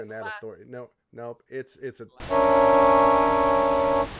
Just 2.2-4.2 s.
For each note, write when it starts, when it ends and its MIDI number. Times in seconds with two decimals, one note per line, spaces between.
2.30 4.01 61
2.30 4.01 62
2.30 4.01 70
2.30 4.01 73
2.30 4.01 76
2.30 4.01 80